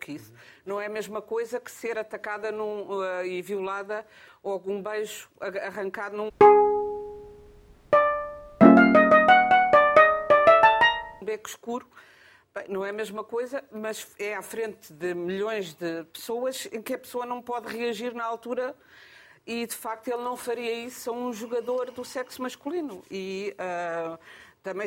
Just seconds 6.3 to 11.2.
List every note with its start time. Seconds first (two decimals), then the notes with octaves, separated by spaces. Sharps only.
6.41 G#4
7.93 D5
8.61 G3 A#3 C#4 F4 E5
8.77 F5
8.95 D#5
9.11 D#5
9.28 F#5
9.51 F#5
9.73 D5
9.97 D#5
10.30 D5
10.47 E5
10.63 A5
10.81 A#5